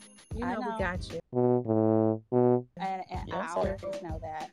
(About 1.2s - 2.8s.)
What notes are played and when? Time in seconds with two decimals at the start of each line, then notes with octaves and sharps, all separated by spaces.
1.34 B2
1.66 A2
2.32 B2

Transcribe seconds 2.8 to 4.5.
and, and Yes, I sir. always know that.